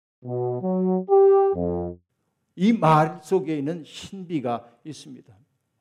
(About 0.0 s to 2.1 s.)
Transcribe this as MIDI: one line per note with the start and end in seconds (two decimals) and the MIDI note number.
0.25 0.58 47
0.62 0.98 54
1.10 1.50 67
1.54 1.88 41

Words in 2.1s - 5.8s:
이 말 속에 있는 신비가 있습니다.